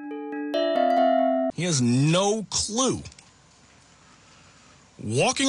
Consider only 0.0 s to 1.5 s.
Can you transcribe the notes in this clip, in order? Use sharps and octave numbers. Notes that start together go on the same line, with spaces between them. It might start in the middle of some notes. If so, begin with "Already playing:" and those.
Already playing: D4 G#5
A4
D4
F4 D5 E5
C4 D#5 F5
F5
C4 E5 F#5
C4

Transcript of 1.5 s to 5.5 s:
He has no clue. Walking